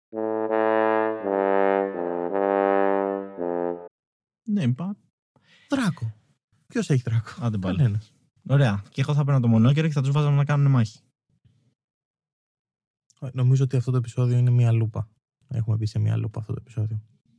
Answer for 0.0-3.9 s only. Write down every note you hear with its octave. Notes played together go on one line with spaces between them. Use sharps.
A2
A2
G2
F2
G2
F2